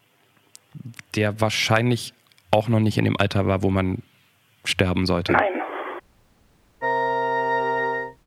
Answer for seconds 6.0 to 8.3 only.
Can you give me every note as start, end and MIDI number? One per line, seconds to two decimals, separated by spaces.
6.83 8.08 48
6.83 8.08 70
6.83 8.08 82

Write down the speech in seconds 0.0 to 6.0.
Der wahrscheinlich auch noch nicht in dem Alter war, wo man sterben sollte. Nein,